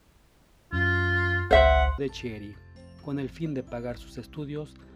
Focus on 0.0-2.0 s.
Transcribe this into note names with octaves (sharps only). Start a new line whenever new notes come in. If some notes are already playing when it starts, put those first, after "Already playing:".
F#2 F4
G#1 C#2 C5 E5 F#5 C6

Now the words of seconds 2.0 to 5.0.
de Chieri. Con el fin de pagar sus estudios,